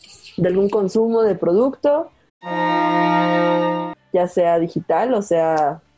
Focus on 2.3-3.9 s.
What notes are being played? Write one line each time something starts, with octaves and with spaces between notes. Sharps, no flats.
F3 D#4 A#5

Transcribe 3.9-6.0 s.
ya sea digital o sea,